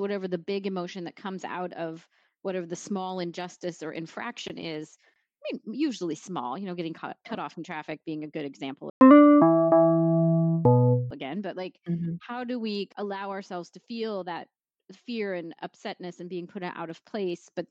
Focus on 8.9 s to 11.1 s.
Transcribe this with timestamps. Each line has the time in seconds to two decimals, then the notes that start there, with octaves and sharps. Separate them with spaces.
9.01 C4
9.11 D4
9.42 E3
9.72 E3
10.65 B2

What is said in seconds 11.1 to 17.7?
again, but like, mm-hmm. how do we allow ourselves to feel that fear and upsetness and being put out of place, but